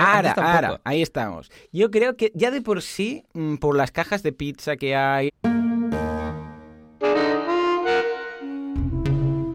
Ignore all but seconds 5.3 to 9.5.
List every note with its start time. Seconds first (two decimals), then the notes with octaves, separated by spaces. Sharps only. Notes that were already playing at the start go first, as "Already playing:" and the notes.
5.44 A#3
5.92 D#2
7.03 D4 G#4
7.14 D3 D#4
7.47 F4
7.85 A#4 F#5
8.41 C#4
8.76 E1 C3
8.90 E4
9.05 C#3